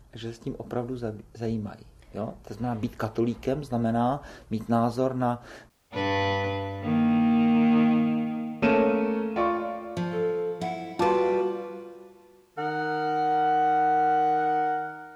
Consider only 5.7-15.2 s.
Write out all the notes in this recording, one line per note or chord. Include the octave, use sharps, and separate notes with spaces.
G2 D4 B4
D#3 A#3
A3 A#3 C#4 A#4 D#7 E7
F4 D5 C#6
F3
A4
E4 F#5
G3 F4 F#4 B4 A5 D6
D#3 A#4 F#5